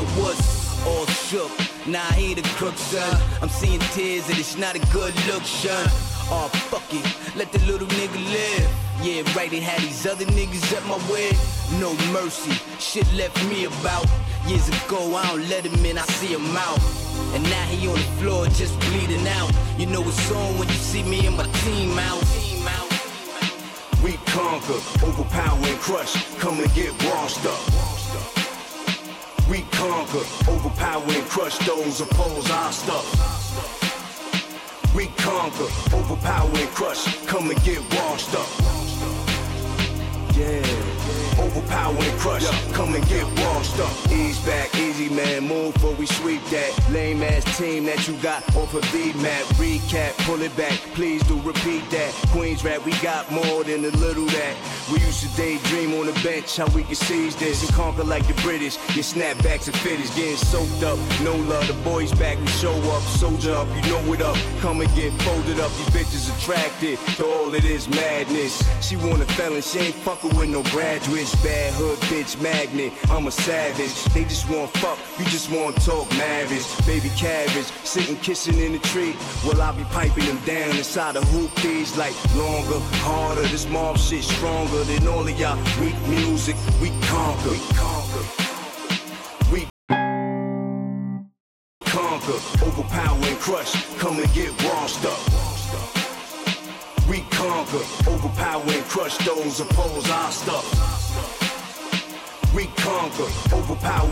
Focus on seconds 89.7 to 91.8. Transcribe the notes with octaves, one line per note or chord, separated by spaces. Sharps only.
C3 G3 G#5